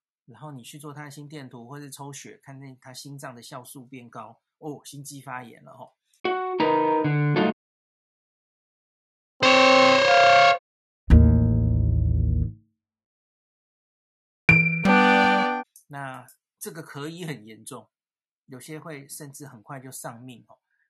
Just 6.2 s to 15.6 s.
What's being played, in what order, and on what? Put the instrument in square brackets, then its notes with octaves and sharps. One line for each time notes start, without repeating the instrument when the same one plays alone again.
[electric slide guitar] F#4
D#4 A#4 B4 A#5
D3
G3 A3 D#4 F4 F#4 A4
[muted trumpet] C4 [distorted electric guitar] C5 C#5
[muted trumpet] F5
[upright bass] A1 D#2
[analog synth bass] E3 [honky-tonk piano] D7
[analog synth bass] G3 [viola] B3 D5 [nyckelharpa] D4 G5